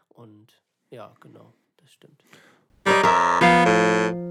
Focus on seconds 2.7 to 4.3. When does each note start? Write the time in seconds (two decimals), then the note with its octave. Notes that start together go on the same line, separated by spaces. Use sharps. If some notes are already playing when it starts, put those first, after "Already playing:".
2.86 G3 A#4 C#5 D#5
3.03 F2 A#4 E5
3.41 F3 B3 F5
3.65 A2